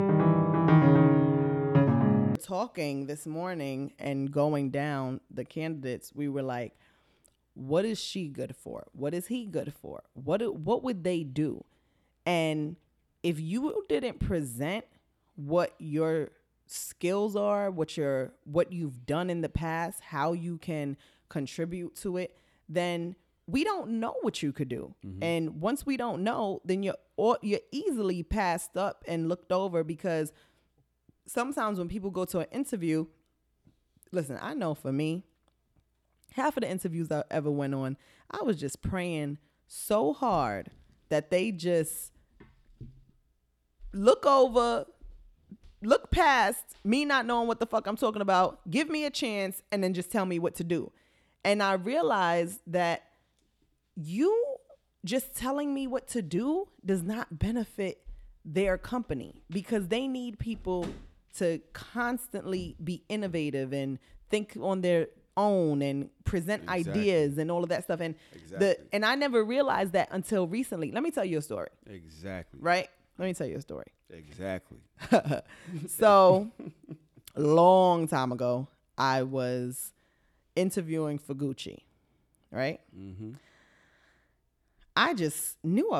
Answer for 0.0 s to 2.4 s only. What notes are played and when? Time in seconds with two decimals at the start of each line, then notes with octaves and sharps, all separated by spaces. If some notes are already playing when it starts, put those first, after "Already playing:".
Already playing: G3
0.09 D#3
0.20 E3
0.54 E3
0.68 D#3
0.82 C#3
0.95 D#3
1.75 C#3
1.87 A#2
2.01 G#2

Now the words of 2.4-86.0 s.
talking this morning and going down the candidates, we were like, what is she good for? What is he good for? What do- what would they do? And if you didn't present what your skills are, what your what you've done in the past, how you can contribute to it, then we don't know what you could do. Mm-hmm. And once we don't know, then you're or you're easily passed up and looked over because sometimes when people go to an interview, listen, I know for me, half of the interviews I ever went on, I was just praying so hard that they just look over, look past me not knowing what the fuck I'm talking about, give me a chance, and then just tell me what to do. And I realized that you just telling me what to do does not benefit their company because they need people to constantly be innovative and think on their own and present Exactly. ideas and all of that stuff and Exactly. the and I never realized that until recently. Let me tell you a story, Exactly. right? Let me tell you a story. Exactly. So, long time ago, I was interviewing for Gucci, right? Mm-hmm. I just knew I